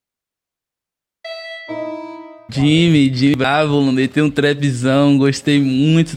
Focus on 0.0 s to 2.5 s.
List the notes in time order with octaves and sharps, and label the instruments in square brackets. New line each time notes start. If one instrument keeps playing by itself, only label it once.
[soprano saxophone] E5
[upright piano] D#4 [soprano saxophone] E4